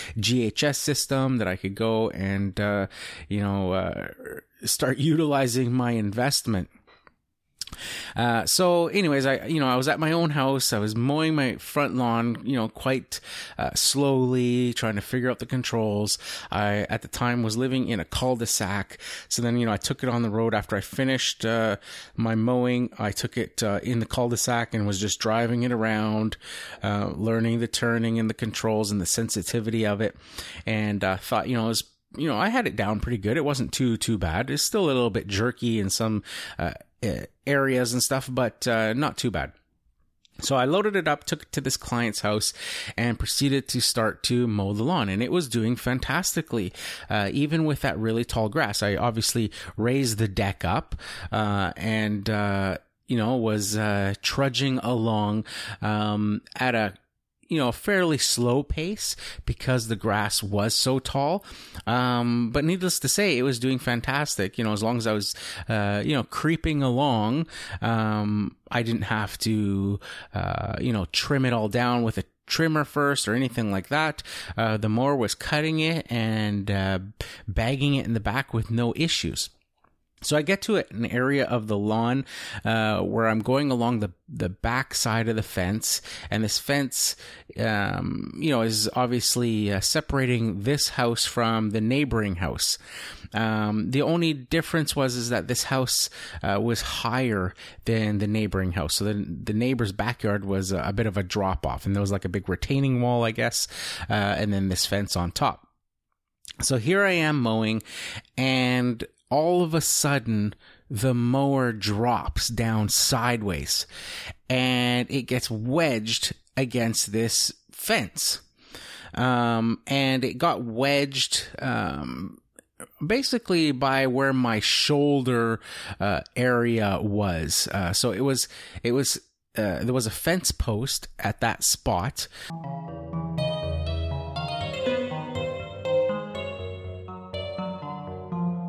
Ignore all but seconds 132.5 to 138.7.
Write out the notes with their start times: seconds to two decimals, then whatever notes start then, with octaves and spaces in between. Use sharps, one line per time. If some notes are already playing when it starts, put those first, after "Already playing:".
Already playing: E3
132.64 C#3
132.88 E2
133.13 E3
133.38 C#3 D#5
133.63 E2
133.87 E2 E5
134.11 C#3
134.36 D#3 F5
134.48 D#5
134.61 G2 C#5
134.73 C5
134.86 B3 B4
135.11 D#3
135.35 G2 C5
135.60 G2
135.85 D#3 C5
136.09 G#3
136.34 F#2 C#5
136.59 F#2
136.84 F#2
137.08 F#3
137.33 F#2 D5
137.58 F#3
137.82 D3
138.07 F#2
138.32 F3